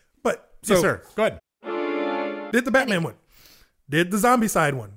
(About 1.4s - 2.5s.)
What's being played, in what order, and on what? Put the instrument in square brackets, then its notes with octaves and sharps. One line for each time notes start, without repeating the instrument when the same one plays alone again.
[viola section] G#3 C#4 D4 F4 A4 F5